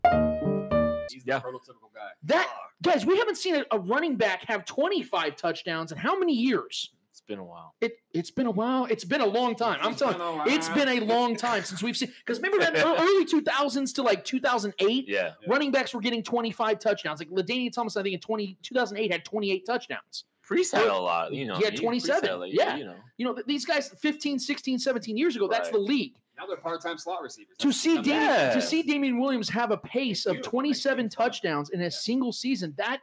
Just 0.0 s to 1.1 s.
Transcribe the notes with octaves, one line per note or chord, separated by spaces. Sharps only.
F5
D#2 D#5
D3 G3
D#2 D5